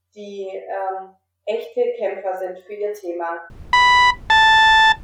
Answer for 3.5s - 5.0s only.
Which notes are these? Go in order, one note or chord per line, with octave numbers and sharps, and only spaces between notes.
B5
A5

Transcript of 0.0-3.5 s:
die ähm, echte Kämpfer sind für ihr Thema.